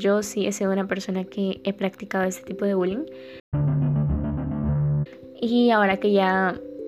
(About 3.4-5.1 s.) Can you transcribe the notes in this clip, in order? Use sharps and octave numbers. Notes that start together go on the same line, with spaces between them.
D2 D3 D4
C4
B3
A3
D2 D3 F#3
A3
C4
A3
D2 D3